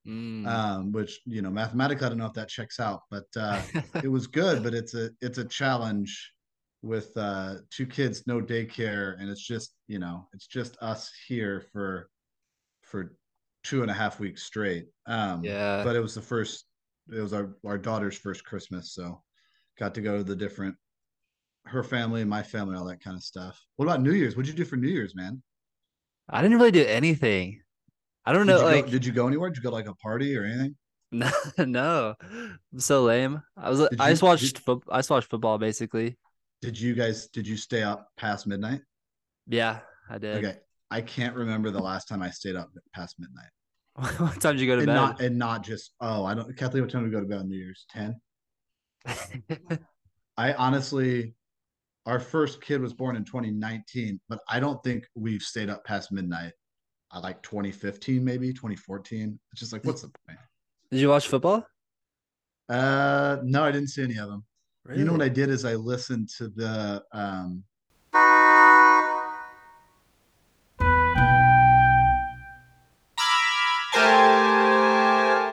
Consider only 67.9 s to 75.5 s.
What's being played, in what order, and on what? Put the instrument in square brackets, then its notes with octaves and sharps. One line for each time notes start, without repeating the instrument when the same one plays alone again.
[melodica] D#4 F#4 B4
[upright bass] E2 [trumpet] B4
[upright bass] B1 B2 [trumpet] G5
[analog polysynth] A#5 B5 D6 E6 F6 G#6
A3 G4 A#4 C5 G#5 A5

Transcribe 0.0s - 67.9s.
Mm. Um, which you know, mathematically, I don't know if that checks out, but uh, it was good. But it's a it's a challenge with uh, two kids, no daycare, and it's just you know, it's just us here for for two and a half weeks straight. Um, Yeah. but it was the first, it was our our daughter's first Christmas, so got to go to the different her family and my family, all that kind of stuff. What about New Year's? What'd you do for New Year's, man? I didn't really do anything. I don't Did know, you go? like Did you go anywhere? Did you go to like a party or anything? no, no. I'm so lame. I was Did I you just watched did, foot I just watched football basically. did you guys did you stay up past midnight? Yeah, I did. Okay, I can't remember the last time I stayed up past midnight, What time did you go to and bed? not and not just oh I don't Kathleen. What time do we go to bed on New Year's? Ten. I honestly, our first kid was born in 2019, but I don't think we've stayed up past midnight. I like 2015, maybe 2014. It's just like, what's the point? Did you watch football? Uh, no, I didn't see any of them. You know what I did is I listened to the um,